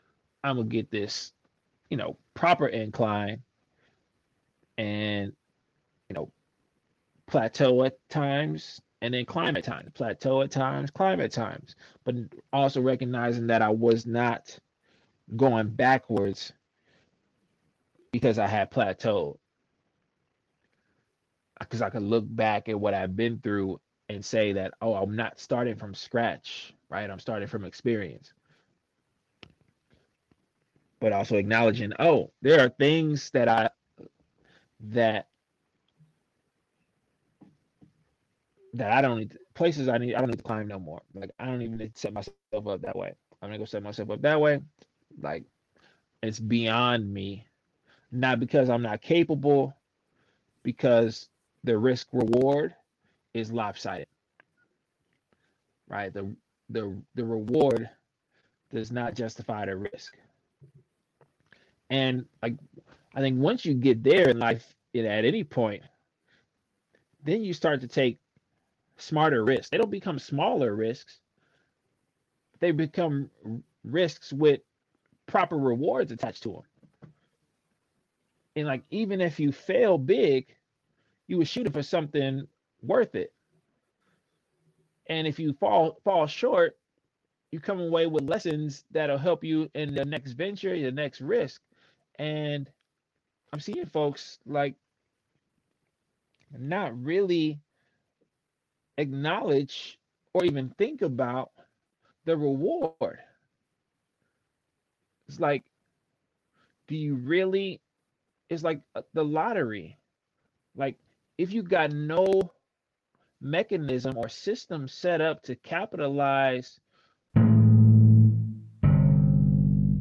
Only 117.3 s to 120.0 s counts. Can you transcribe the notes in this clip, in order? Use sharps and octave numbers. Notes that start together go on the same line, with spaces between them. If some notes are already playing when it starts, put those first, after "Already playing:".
A2 E3 G#3
G1 C3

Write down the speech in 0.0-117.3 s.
I'm gonna get this, you know, proper incline and you know plateau at times and then climb at times, plateau at times, climb at times, but also recognizing that I was not going backwards because I had plateaued because I could look back at what I've been through and say that, oh, I'm not starting from scratch, right? I'm starting from experience. But also acknowledging, oh, there are things that I that that I don't need to, places I need I don't need to climb no more. Like I don't even need to set myself up that way. I'm gonna go set myself up that way. Like it's beyond me. Not because I'm not capable, because the risk reward is lopsided. Right? The the the reward does not justify the risk. And like I think once you get there in life at any point, then you start to take smarter risks. They don't become smaller risks. They become risks with proper rewards attached to them. And like even if you fail big, you were shooting for something worth it. And if you fall fall short, you come away with lessons that'll help you in the next venture, your next risk. And I'm seeing folks like not really acknowledge or even think about the reward. It's like, do you really? It's like uh, the lottery. Like, if you got no mechanism or system set up to capitalize